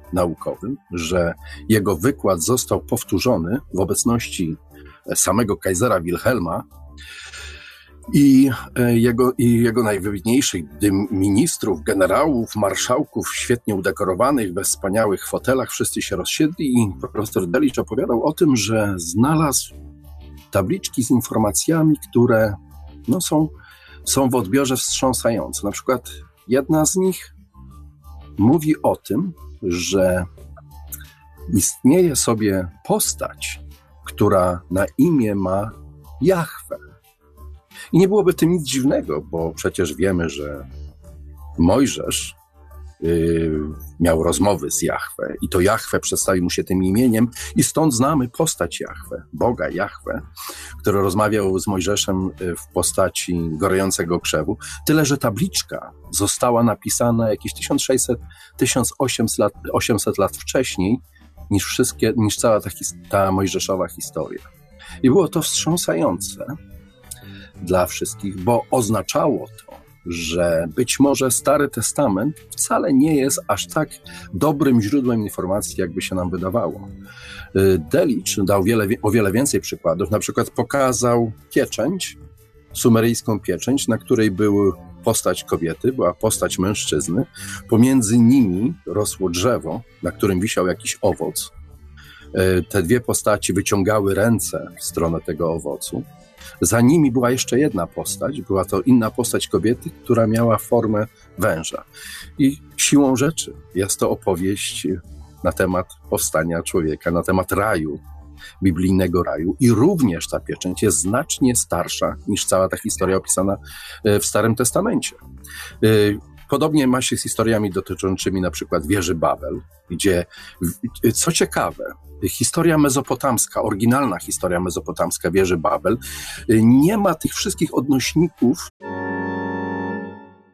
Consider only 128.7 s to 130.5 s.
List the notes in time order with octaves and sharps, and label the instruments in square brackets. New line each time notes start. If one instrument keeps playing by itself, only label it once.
[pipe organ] G2 F#3 G#3 C#4 A#4 A5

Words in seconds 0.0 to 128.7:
naukowym, że jego wykład został powtórzony w obecności samego Kaisera Wilhelma i e, jego, i jego najwybitniejszych ministrów, generałów, marszałków, świetnie udekorowanych, we wspaniałych fotelach, wszyscy się rozsiedli i profesor Delicz opowiadał o tym, że znalazł tabliczki z informacjami, które no, są są w odbiorze wstrząsające. Na przykład jedna z nich mówi o tym, że istnieje sobie postać, która na imię ma Jahwe. I nie byłoby tym nic dziwnego, bo przecież wiemy, że Mojżesz Y, miał rozmowy z Jahwe i to Jahwe przedstawił mu się tym imieniem i stąd znamy postać Jahwe, Boga Jahwe, który rozmawiał z Mojżeszem y, w postaci gorejącego krzewu. Tyle, że tabliczka została napisana jakieś 1600-1800 lat, 800 lat wcześniej niż, wszystkie, niż cała ta, ta mojżeszowa historia. I było to wstrząsające dla wszystkich, bo oznaczało to, że być może Stary Testament wcale nie jest aż tak dobrym źródłem informacji, jakby się nam wydawało. Y, Delicz dał wiele, o wiele więcej przykładów. Na przykład pokazał pieczęć, sumeryjską pieczęć, na której był postać kobiety, była postać mężczyzny. Pomiędzy nimi rosło drzewo, na którym wisiał jakiś owoc. Y, te dwie postaci wyciągały ręce w stronę tego owocu. Za nimi była jeszcze jedna postać, była to inna postać kobiety, która miała formę węża. I siłą rzeczy jest to opowieść na temat powstania człowieka, na temat raju, biblijnego raju. I również ta pieczęć jest znacznie starsza niż cała ta historia opisana e, w Starym Testamencie. Podobnie ma się z historiami dotyczącymi na przykład wieży Babel, gdzie, co ciekawe, historia mezopotamska, oryginalna historia mezopotamska wieży Babel, y, nie ma tych wszystkich odnośników